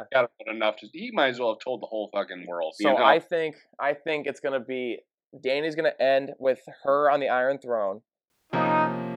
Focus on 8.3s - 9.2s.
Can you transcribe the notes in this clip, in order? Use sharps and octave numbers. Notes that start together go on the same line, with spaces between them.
C3 F3 A#3 C#4 D#4